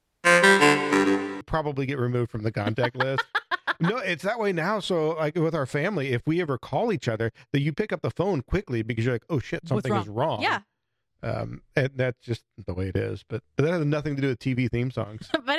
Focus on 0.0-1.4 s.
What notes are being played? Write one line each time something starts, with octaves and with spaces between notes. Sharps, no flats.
F3
G3
D3
G2
G2